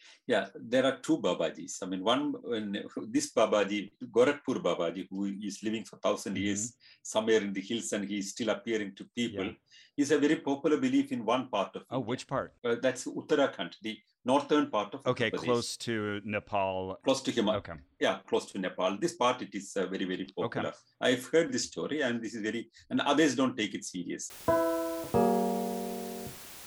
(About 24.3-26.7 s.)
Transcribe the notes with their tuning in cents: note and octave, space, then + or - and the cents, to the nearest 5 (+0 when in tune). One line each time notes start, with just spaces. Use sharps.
E4 +0 B4 +30
F#3 +45 A#3 +5 G#4 +0